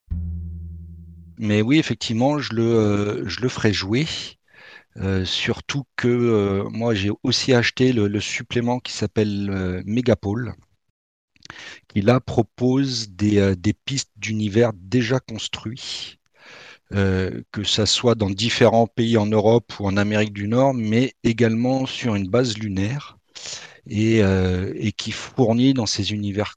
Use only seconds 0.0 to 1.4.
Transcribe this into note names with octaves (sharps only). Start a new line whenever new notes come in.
E2 F3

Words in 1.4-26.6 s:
Mais oui, effectivement, je le ferai jouer. Euh, surtout que euh, moi j'ai aussi acheté le, supplément qui s'appelle euh, Megapole, qui là propose des, euh, des pistes d'univers déjà construits, que ça soit dans différents pays en Europe ou en Amérique du Nord, mais également sur une base lunaire. Et, qui fournit dans ces univers